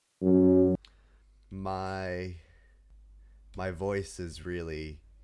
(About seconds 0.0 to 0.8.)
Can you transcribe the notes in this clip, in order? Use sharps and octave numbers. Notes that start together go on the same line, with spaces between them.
F#2